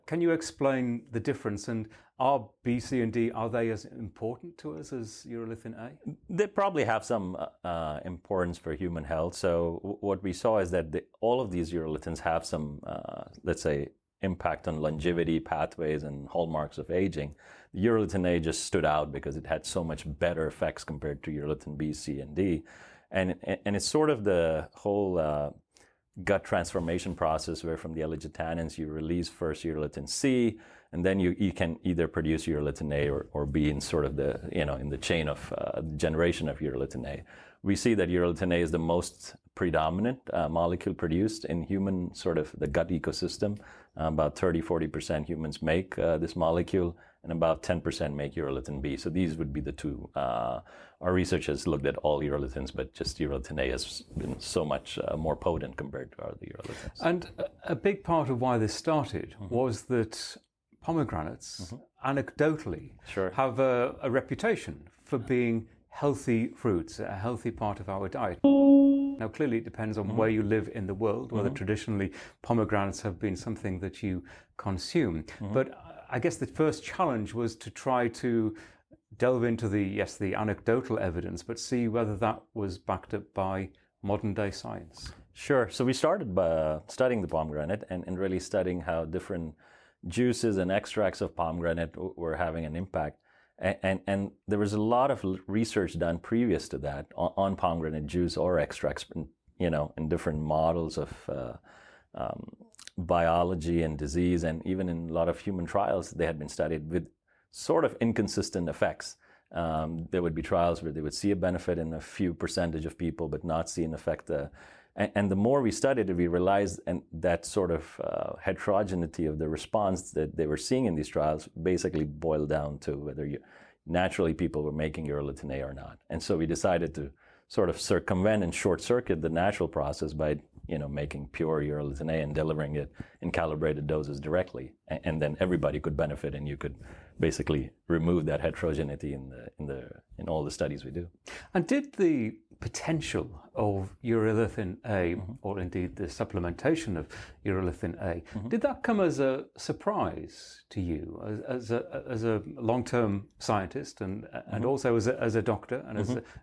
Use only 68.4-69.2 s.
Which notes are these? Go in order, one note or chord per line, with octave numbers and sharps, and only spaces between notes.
C#4